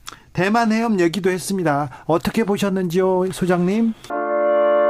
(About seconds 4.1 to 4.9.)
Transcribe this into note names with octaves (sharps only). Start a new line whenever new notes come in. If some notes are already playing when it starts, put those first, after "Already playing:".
Already playing: A3 D4 F4
D5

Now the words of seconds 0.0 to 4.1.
대만 해협 얘기도 했습니다. 어떻게 보셨는지요, 소장님?